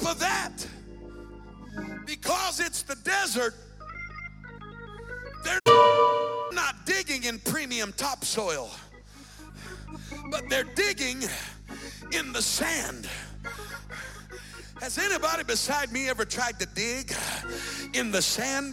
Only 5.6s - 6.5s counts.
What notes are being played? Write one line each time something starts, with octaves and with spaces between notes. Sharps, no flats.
A#4 B4 D5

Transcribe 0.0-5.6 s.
of that, because it's the desert, they're